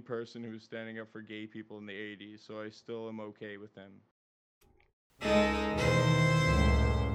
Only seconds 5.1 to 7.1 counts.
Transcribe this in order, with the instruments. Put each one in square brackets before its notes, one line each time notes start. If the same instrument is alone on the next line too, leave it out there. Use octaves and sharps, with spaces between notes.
[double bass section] C#2 [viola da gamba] G#3 D#4 A4
[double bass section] E2 B2 D#3 [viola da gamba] E4 C5
[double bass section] C#2 F#2 A2